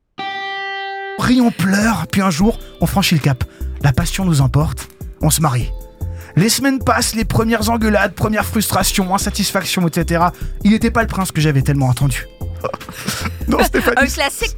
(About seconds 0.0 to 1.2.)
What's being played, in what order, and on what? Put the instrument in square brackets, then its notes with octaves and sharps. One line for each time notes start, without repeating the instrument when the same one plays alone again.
[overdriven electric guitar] G4